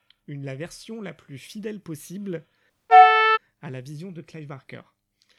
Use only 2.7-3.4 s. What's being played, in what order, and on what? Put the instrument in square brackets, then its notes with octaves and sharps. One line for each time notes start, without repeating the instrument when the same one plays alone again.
[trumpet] A4 [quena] F#5